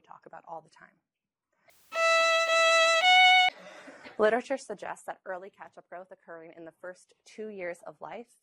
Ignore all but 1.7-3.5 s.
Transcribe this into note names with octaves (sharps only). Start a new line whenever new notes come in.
E5
E5
F#5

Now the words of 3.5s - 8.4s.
Literature suggests that early catch up growth occurring in the first two years of life